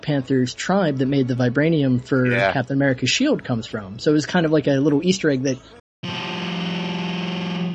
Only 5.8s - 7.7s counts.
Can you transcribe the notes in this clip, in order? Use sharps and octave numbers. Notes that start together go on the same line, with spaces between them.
F3 G3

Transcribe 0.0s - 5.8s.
Panther's tribe that made the vibranium for Yeah. Captain America's shield comes from. So it was kind of like a little Easter egg that